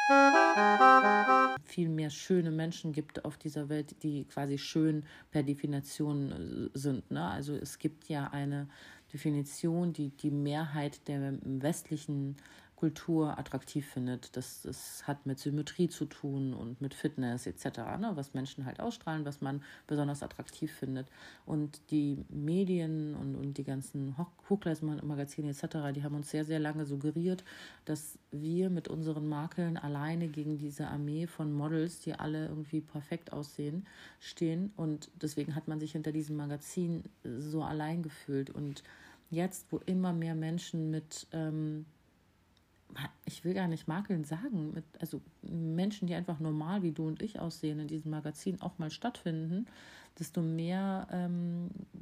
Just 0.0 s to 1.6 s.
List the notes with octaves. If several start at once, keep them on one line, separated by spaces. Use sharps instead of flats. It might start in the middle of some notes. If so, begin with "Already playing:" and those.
Already playing: G#5
C#4
E4 G4
G#3 G5
C4 G4
G#3
C4 G4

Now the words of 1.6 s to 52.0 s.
viel mehr schöne Menschen gibt auf dieser Welt, die quasi schön per Definition äh, sind. Ne? Also es gibt ja eine Definition, die die Mehrheit der westlichen Kultur attraktiv findet. Das, das hat mit Symmetrie zu tun und mit Fitness etc., ne? was Menschen halt ausstrahlen, was man besonders attraktiv findet. Und die Medien und, und die ganzen Hochgleismagazine etc., die haben uns sehr, sehr lange suggeriert, dass wir mit unseren Makeln alleine gegen diese Armee von Models, die alle irgendwie perfekt aussehen, stehen. Und deswegen hat man sich hinter diesem Magazin so allein gefühlt. Und jetzt, wo immer mehr Menschen mit... Ähm, ich will gar nicht Makeln sagen, mit, also Menschen, die einfach normal wie du und ich aussehen, in diesem Magazin auch mal stattfinden, desto mehr ähm,